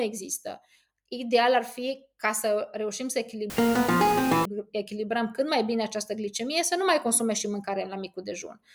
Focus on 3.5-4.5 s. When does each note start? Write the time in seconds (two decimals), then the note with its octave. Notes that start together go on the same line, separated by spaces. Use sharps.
3.58 A#3
3.75 B3
3.88 F3
4.01 G#4
4.17 C4
4.31 E3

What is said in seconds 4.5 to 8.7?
echilibrăm cât mai bine această glicemie, să nu mai consume și mâncare la micul dejun.